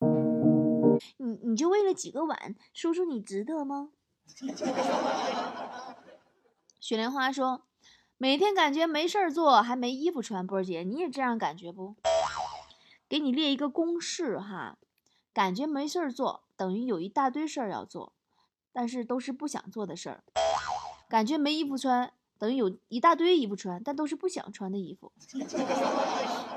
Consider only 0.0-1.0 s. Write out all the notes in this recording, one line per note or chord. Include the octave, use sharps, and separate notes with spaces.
D#3 A#3 D#4
D#3 A#3 D#4
D#3 A#3 D4 G4 A#4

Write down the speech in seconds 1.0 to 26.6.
你你就为了几个碗，叔叔你值得吗？雪莲花说，每天感觉没事儿做，还没衣服穿。波儿姐，你也这样感觉不？给你列一个公式哈，感觉没事儿做，等于有一大堆事儿要做，但是都是不想做的事儿。感觉没衣服穿。等于有一大堆衣服穿，但都是不想穿的衣服。